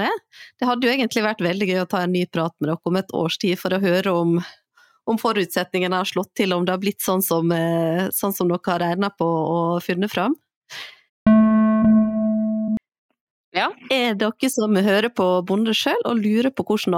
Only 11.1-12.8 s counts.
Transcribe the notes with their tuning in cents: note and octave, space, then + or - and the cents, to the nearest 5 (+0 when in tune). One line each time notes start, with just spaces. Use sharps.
A3 -15
A3 -20